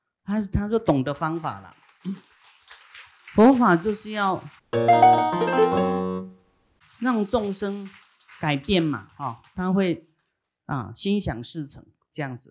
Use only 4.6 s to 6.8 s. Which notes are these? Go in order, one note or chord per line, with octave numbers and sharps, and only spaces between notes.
A#2 C#5
D#4 F5
F#5
D#4 F#5
F3
A#4
C5
C4 A4
A#4
F#2
C#5